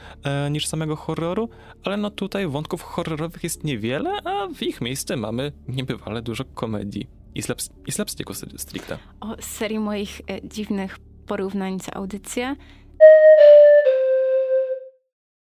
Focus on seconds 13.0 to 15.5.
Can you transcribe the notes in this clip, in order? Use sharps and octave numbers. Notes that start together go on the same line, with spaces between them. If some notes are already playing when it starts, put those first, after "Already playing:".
Already playing: D#5
D5
C5